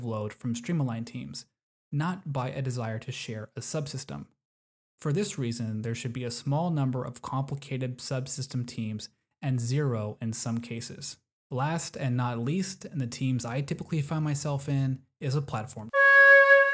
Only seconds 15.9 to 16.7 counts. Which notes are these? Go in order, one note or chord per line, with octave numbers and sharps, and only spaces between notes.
C#5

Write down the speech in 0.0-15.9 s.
load from stream-aligned teams, not by a desire to share a subsystem. For this reason, there should be a small number of complicated subsystem teams and zero in some cases. Last and not least, and the teams I typically find myself in, is a platform